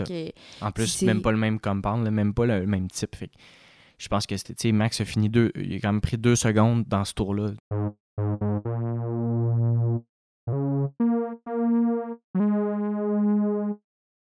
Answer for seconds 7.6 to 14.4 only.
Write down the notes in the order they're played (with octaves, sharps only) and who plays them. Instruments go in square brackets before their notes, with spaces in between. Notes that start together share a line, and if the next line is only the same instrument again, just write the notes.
[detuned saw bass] G#2
G#2
G#2
A#2
A#2
C#3
A#3
A#3
F#3
G#3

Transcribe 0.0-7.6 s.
que- En plus, même pas le même compound, même pas le même type. Fait je pense que c'était, Max a fini deux, il a quand même pris deux secondes dans ce tour-là.